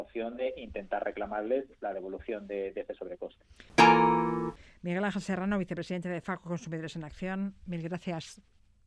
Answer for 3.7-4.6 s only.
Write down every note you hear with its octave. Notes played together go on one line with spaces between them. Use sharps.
E3 A#3 F4 A4 G#5 A#5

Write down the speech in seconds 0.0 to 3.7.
opción de intentar reclamarles la devolución de, de ese sobrecoste.